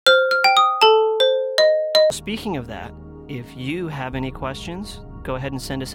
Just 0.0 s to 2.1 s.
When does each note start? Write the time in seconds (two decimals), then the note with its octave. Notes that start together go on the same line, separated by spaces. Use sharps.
0.07 C5 F6
0.31 F6
0.44 G5
0.57 D#6
0.82 A4 A5
1.20 C5
1.58 D#5
1.95 D#5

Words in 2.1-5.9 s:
speaking of that, if you have any questions, go ahead and send us